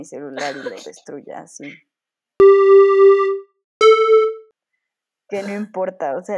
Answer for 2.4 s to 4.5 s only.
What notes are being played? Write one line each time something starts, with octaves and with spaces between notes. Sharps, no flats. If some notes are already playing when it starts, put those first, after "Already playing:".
Already playing: G4
A4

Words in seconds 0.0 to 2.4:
celular y lo destruya, así.